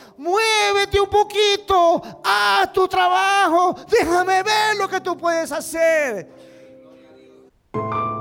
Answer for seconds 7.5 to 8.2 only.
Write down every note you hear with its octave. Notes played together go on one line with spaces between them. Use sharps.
A2 C6
D6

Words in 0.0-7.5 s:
Muévete un poquito. Haz tu trabajo. Déjame ver lo que tú puedes hacer.